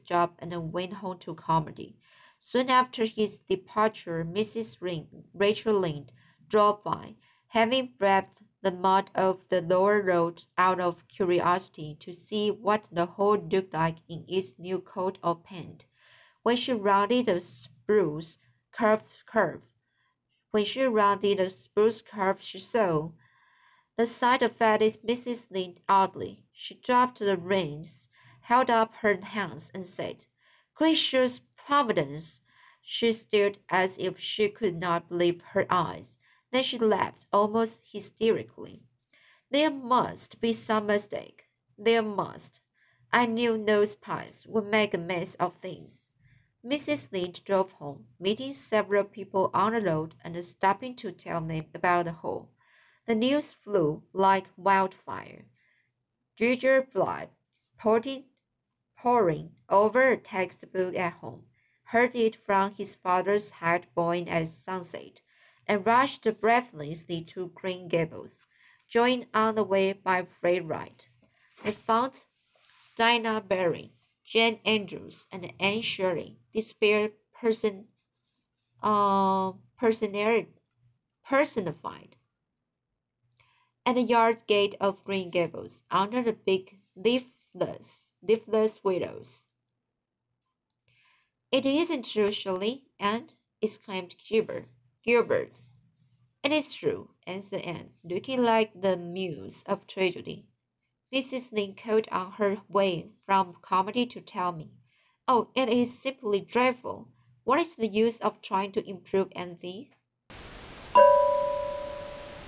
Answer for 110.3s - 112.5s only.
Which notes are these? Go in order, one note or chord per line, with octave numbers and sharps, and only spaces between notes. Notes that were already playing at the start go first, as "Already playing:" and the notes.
C#5 D5 B5